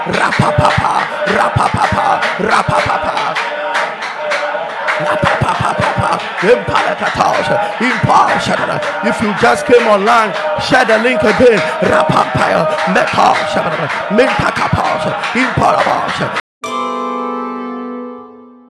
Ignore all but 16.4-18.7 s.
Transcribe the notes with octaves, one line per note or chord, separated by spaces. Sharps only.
G3 B3 E4 F4 G#4 A4 C5 D6